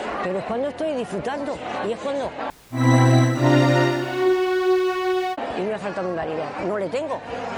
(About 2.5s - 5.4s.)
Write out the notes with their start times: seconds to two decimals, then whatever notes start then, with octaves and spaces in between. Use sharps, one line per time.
2.70 B2 C4 E4 B6
3.32 C3 D4 F4 A#5
3.97 F#4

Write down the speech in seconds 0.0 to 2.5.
Pero es cuando estoy disfrutando y es cuando,